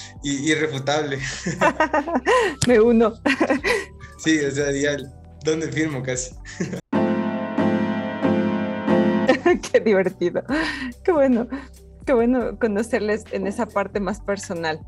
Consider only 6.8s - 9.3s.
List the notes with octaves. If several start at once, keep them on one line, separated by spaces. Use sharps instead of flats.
G#2 F3 A3 C4
G#2 F3 A3 C4
G#2 F3 A3 C4
G#2 F3 A3 C4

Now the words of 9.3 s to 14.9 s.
Qué divertido. Qué bueno, qué bueno conocerles en esa parte más personal.